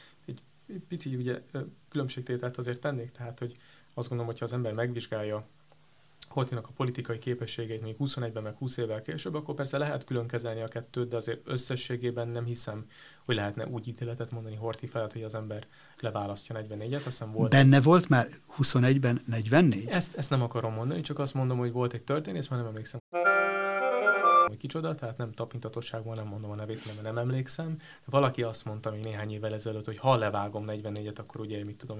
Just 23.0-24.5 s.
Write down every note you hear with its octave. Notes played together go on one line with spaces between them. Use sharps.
F3
G3 F6
C4
B3
G#3
F6
G3
F3 D6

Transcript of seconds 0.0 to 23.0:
Egy, pici ugye, különbségtételt azért tennék, tehát hogy azt gondolom, hogyha az ember megvizsgálja Hortinak a politikai képességeit még 21-ben, meg 20 évvel később, akkor persze lehet külön kezelni a kettőt, de azért összességében nem hiszem, hogy lehetne úgy ítéletet mondani Horti felett, hogy az ember leválasztja 44-et. Aztán volt Benne egy... volt már 21-ben 44? Ezt, ezt nem akarom mondani, csak azt mondom, hogy volt egy történész, mert nem emlékszem,